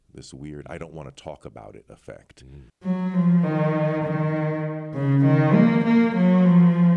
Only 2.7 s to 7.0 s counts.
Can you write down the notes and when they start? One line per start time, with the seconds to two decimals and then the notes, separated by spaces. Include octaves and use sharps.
2.83 F#3
3.14 F3
3.43 D#3
4.05 D#3
4.95 C#3
5.25 D#3
5.54 A#3
5.84 A#3
6.15 F#3
6.45 F3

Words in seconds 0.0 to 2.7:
This weird I don't want to talk about it effect.